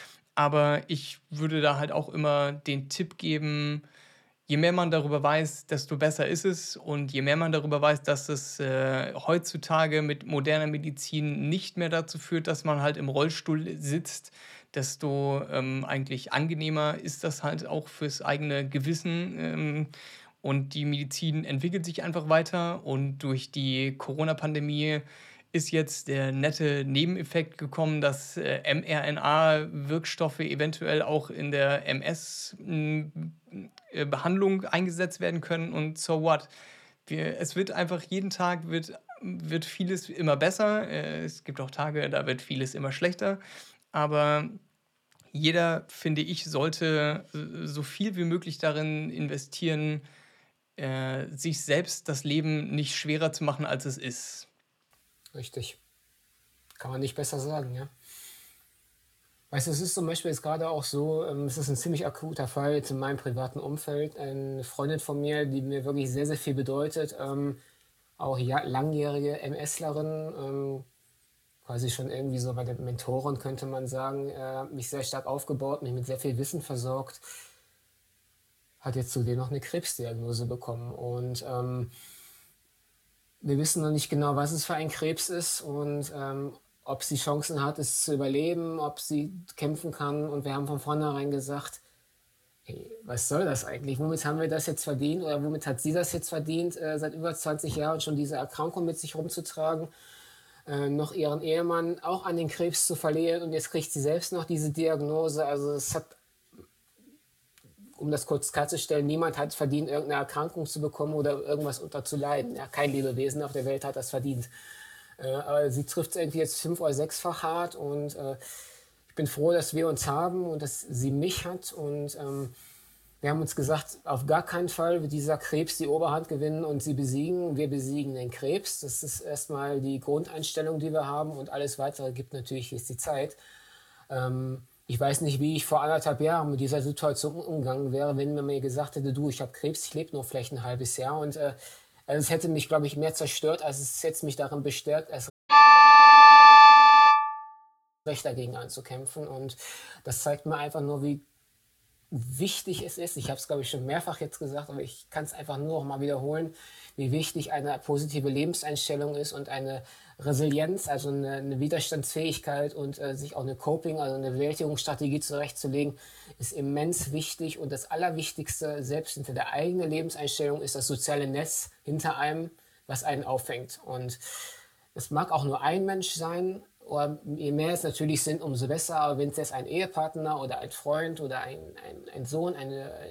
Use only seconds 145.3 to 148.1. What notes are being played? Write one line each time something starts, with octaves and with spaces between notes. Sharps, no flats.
A5 D6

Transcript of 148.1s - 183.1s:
recht dagegen anzukämpfen. Und das zeigt mir einfach nur, wie wichtig es ist. Ich habe es, glaube ich, schon mehrfach jetzt gesagt, aber ich kann es einfach nur noch mal wiederholen, wie wichtig eine positive Lebenseinstellung ist und eine Resilienz, also eine, eine Widerstandsfähigkeit und äh, sich auch eine Coping, also eine Bewältigungsstrategie zurechtzulegen, ist immens wichtig. Und das Allerwichtigste, selbst hinter der eigenen Lebenseinstellung, ist das soziale Netz hinter einem, was einen auffängt. Und es mag auch nur ein Mensch sein, oder je mehr es natürlich sind, umso besser. Aber wenn es jetzt ein Ehepartner oder ein Freund oder ein, ein, ein Sohn, eine,